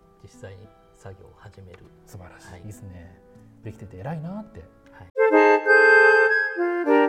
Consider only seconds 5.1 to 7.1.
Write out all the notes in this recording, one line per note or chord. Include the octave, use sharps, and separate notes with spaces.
A4 C5
D#4 G#4 C5 A5
G#4 A4 C5 G6
G#6
F4
D4 G4 A#4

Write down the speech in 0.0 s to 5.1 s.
実際に作業を始める、素晴らしい、はい。い、いですね。できてて偉いなってはい。